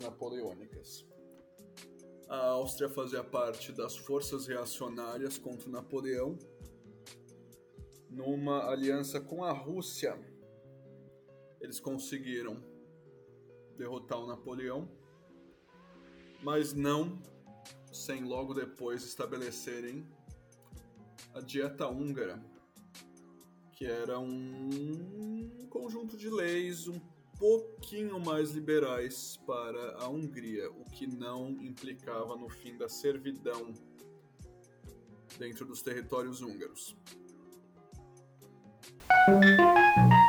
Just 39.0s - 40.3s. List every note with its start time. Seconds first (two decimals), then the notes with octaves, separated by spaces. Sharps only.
39.10 F#5
39.28 G3
39.42 A6
39.59 F4
39.76 G#5
39.96 B1
40.11 A#5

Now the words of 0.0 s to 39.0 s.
napoleônicas. A Áustria fazia parte das forças reacionárias contra Napoleão. Numa aliança com a Rússia, eles conseguiram derrotar o Napoleão, mas não sem logo depois estabelecerem a Dieta Húngara, que era um conjunto de leis um pouquinho mais liberais para a Hungria, o que não implicava no fim da servidão dentro dos territórios húngaros.